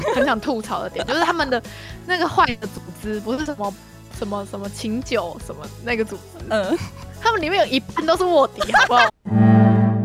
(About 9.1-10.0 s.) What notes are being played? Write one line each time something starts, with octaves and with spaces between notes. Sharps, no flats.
A2 G3